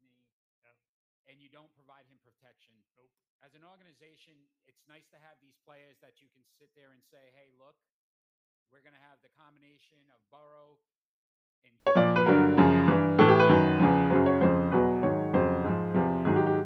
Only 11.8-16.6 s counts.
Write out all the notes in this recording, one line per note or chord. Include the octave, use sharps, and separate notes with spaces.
C#5
A#2 F3 D5
B4
G2 D3 F#3 A#4
F#2 C#3 F3
G2 E3
A2 E3 A4
G4
B4
F#2 D#3 F#3
E2 C#3 F3
F#2 C#3 F#3 C5
C#5
F2 C#3 F3 C5
E2 B2 F#3 B4
G#2 D#3 F#3 C#5
F2 C#3 F#3 C5
G#2 F3
E2 C3 F3
G#2 D#3 F#3 G#4
G4
G4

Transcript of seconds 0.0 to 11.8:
knee, Yep. And you don't provide him protection. Nope. As an organization, it's nice to have these players that you can sit there and say, "Hey, look, we're going to have the combination of Burrow and